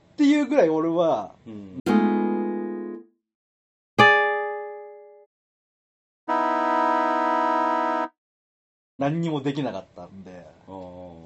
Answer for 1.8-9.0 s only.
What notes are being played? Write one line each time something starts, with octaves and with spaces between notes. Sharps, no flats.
G#3 A3 B3 D#4 F4
G#4 D5
B3 D#4 E4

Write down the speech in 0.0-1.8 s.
ていうぐらい俺はうん。